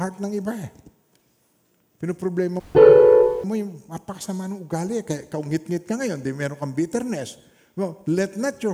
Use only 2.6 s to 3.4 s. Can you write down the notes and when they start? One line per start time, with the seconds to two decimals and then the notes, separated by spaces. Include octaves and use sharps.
2.75 F#4 G#4 A4 B4 C#5